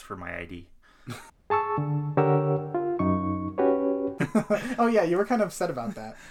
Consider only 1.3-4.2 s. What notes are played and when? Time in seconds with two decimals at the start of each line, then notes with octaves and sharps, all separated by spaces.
1.50 G#4 A5 C#6 E6
1.78 D3
2.17 D3 G4 A#4 C#5 F#5 E6
2.75 F4
2.99 F#2 D#4 C#6
3.58 C#4 F#4 G4 B4 C#5